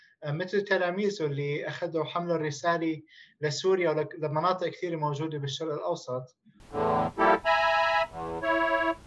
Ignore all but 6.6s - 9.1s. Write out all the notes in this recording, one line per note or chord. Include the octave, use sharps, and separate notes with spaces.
E2 A2 D3
F3 G3 A#3 E4 G4 A4
E5 G#5 A#5 B5
E2
E4 C#5